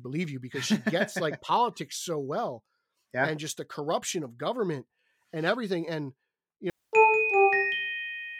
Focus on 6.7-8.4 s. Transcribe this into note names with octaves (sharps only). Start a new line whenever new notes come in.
A4 D#7
D#7
G4 D#7
A#6
G7